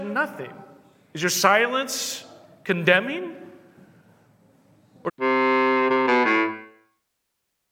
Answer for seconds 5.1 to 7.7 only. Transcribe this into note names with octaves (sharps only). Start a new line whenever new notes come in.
C3
C3
B2
A2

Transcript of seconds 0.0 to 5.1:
nothing. Is your silence condemning? Or